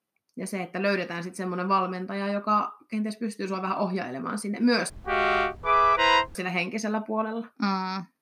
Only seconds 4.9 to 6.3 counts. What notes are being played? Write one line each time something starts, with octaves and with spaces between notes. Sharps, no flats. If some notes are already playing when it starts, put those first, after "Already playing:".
G#3 F#4 G4 D#5 F5
G#4 B4 E5 D6
E4 B4 C5 A#5 B5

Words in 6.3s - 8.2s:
sillä henkisellä puolella. Mm,